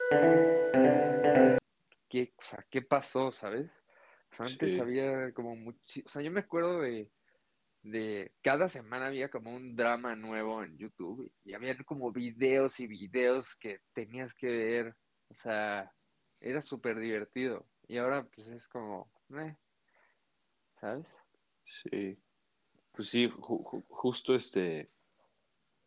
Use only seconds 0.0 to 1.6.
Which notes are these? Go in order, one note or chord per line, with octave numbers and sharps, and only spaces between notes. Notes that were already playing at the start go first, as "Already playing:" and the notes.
Already playing: B4
D3
E3
C3
D3 B4
D3
C3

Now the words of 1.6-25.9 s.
¿qué, o sea, ¿qué pasó, sabes? Antes había como mucho, o sea, yo me acuerdo de, de cada semana había como un drama nuevo en YouTube y había como videos y videos que tenías que ver, o sea, era súper divertido y ahora pues es como, eh, ¿sabes? Sí, pues sí, justo este,